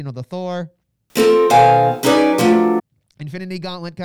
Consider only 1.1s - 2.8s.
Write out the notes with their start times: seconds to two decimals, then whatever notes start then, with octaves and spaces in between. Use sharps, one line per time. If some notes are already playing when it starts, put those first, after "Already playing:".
1.15 F3 C4 A4 A#4
1.50 B2 D#3 A4 C5 F5 G#5
2.03 F#3 C#4 D#4 G#4 B4 D5
2.38 F3 F#3 A3 D4